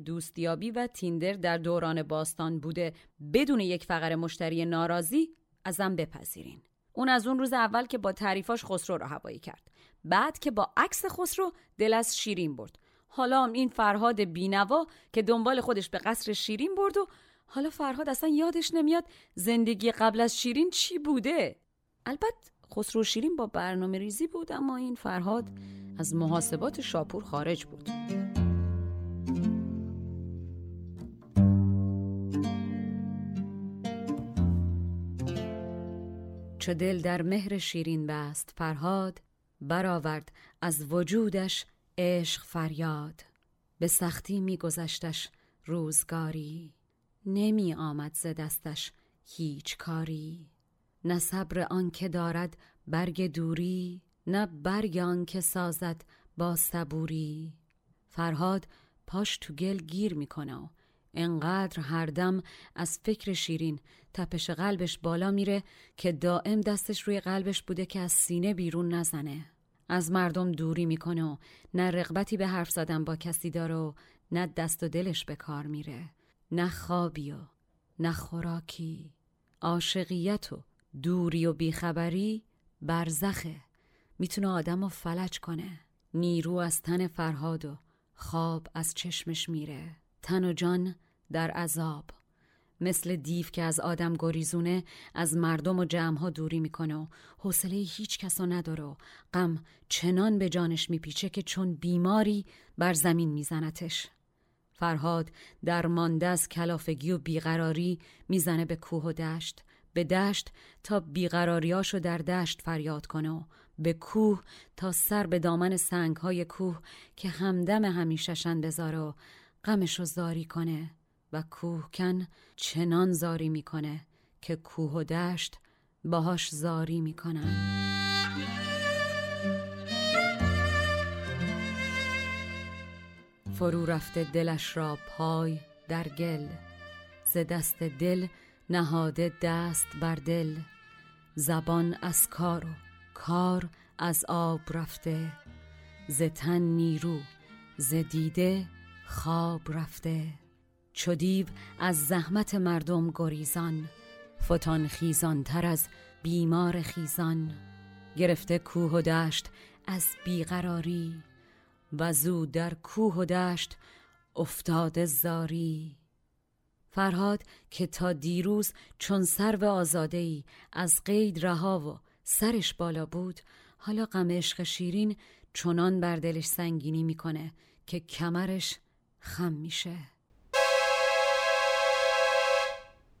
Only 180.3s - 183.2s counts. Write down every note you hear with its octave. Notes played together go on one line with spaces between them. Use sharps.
C5 C#5 E5 G#5